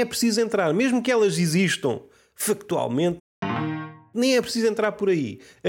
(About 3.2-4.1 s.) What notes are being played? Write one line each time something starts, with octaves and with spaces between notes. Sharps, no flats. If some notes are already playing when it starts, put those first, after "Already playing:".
G2
A#2
D#3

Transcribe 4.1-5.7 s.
nem é preciso entrar por aí. A